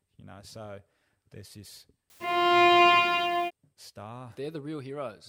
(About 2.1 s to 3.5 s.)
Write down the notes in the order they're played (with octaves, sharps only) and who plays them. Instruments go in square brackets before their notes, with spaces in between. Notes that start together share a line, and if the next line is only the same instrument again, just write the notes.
[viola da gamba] F4